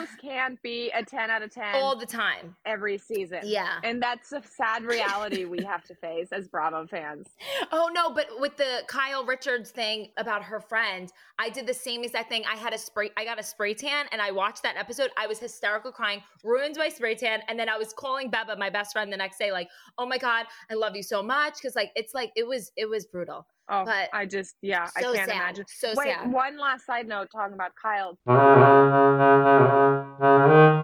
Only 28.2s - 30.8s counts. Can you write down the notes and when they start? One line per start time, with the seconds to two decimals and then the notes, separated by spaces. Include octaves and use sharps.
28.28 B2
28.38 C#3
28.56 B2
28.63 C#3
28.89 C#3
29.16 C#3
29.42 C#3
29.59 B2
29.68 C#3
30.21 C#3
30.39 C#3
30.48 D#3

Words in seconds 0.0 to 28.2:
shows can't be a ten out of ten all the time. every season. Yeah. and that's a sad reality we have to face as Bravo fans. Oh no, but with the Kyle Richards thing about her friend, I did the same exact thing. I had a spray, I got a spray tan, and I watched that episode. I was hysterical, crying, ruined my spray tan, and then I was calling Beba, my best friend, the next day, like, "Oh my god, I love you so much," because like it's like it was it was brutal. Oh, But I just yeah, so I can't sad. imagine. So Wait, sad. one last side note talking about Kyle.